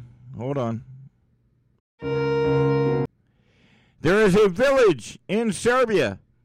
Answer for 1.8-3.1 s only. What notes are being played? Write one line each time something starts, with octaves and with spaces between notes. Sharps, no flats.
C#2 A#4
C#2
B2